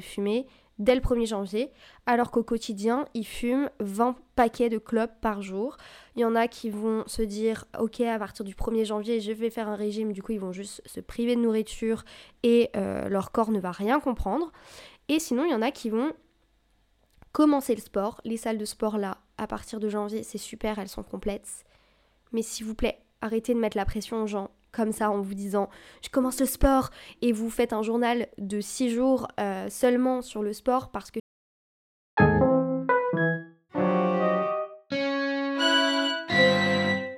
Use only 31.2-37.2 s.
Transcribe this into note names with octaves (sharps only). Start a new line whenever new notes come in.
D#2 G#2 G#4 A4 G#5 A5
E3 C4
B4
E3 G#6
F3 F#3 D4 F#4 G4
D#5
C#4
E4 F#6
G2 C4 F4 B6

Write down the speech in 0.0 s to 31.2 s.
fumer dès le 1er janvier, alors qu'au quotidien, ils fument 20 paquets de clopes par jour. Il y en a qui vont se dire, ok, à partir du 1er janvier, je vais faire un régime, du coup, ils vont juste se priver de nourriture et euh, leur corps ne va rien comprendre. Et sinon, il y en a qui vont commencer le sport. Les salles de sport, là, à partir de janvier, c'est super, elles sont complètes. Mais s'il vous plaît, arrêtez de mettre la pression aux gens comme ça en vous disant je commence le sport et vous faites un journal de 6 jours euh, seulement sur le sport parce que